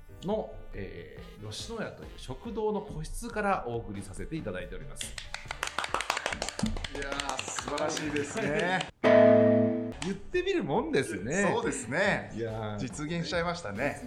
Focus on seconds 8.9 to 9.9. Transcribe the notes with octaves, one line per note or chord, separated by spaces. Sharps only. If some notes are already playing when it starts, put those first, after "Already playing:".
A2 B3 A4 D#5 E5 B5